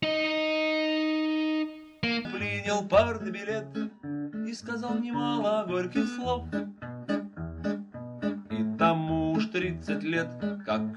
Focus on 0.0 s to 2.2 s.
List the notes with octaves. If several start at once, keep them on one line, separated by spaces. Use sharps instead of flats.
D#4 D#5
A#3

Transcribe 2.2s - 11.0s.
принял партбилет И сказал немало горьких слов тридцать лет Как